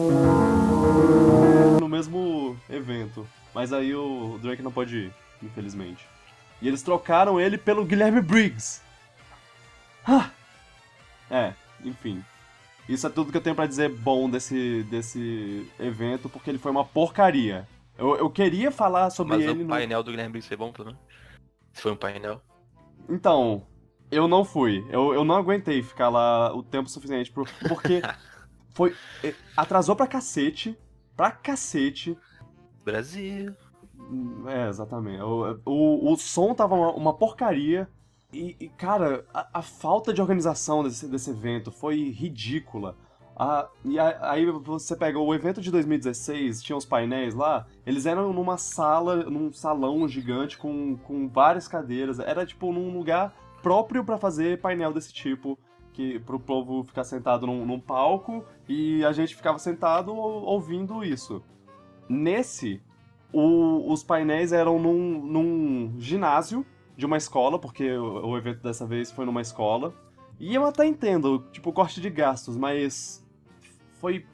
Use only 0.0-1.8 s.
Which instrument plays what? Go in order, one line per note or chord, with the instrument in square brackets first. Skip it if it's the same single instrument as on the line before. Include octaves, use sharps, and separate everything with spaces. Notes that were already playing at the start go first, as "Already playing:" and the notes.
Already playing: [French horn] E3
[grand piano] C#3
F#2
A3
F#2
[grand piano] F#2 [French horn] D#3
[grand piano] F#2
E3
A3
B2
E4
A3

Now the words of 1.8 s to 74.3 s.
no mesmo evento. Mas aí o Drake não pode ir, infelizmente. E eles trocaram ele pelo Guilherme Briggs. Ah! É, enfim. Isso é tudo que eu tenho pra dizer bom desse, desse evento, porque ele foi uma porcaria. Eu, eu queria falar sobre Mas ele o no- painel do Guilherme Briggs foi bom, pelo menos. Se foi um painel. Então, eu não fui. Eu, eu não aguentei ficar lá o tempo suficiente, pro- porque foi. eh, Atrasou pra cacete. Pra cacete. Brasil. É, exatamente. O, o, o som tava uma, uma porcaria. E, e, cara, a, a falta de organização desse, desse evento foi ridícula. Ah, e aí você pega o evento de 2016, tinha os painéis lá, eles eram numa sala, num salão gigante com, com várias cadeiras. Era tipo num lugar próprio pra fazer painel desse tipo, que pro povo ficar sentado num, num palco e a gente ficava sentado ou- ouvindo isso. Nesse, o- os painéis eram num, num ginásio de uma escola, porque o, o evento dessa vez foi numa escola. E eu até entendo, tipo, corte de gastos, mas foi